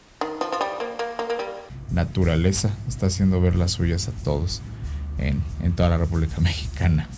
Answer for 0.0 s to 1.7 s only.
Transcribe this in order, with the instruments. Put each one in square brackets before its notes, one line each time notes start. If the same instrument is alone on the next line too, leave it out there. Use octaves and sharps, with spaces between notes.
[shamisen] D#3
F3
F3
G3
A#3
A#3
A#3
A#3
G3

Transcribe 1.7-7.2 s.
naturaleza está haciendo ver las suyas a todos en, en toda la República Mexicana.